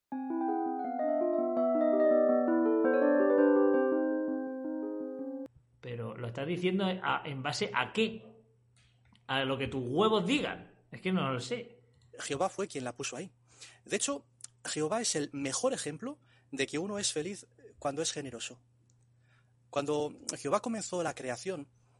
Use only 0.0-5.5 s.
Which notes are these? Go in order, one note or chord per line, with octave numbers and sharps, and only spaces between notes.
C4 G#5
E4
G5
G#4 F#5
C4
F#5
B3 F5
D4 D#5
E5
F4
E5
B3
B3 E5
D#4
D#5
G4
D#5
D5
B3
B3
E4
A4
B3 C5
C#5
D4 D5
G4
B4
D4 C5
G4
C4 C5
D#4
G#4
C4
C4
D#4
G#4
C4
C#4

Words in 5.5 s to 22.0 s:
pero lo estás diciendo a- en base a qué? A lo que tus huevos digan. Es que no lo sé. Jehová fue quien la puso ahí. De hecho, Jehová es el mejor ejemplo de que uno es feliz cuando es generoso. Cuando Jehová comenzó la creación,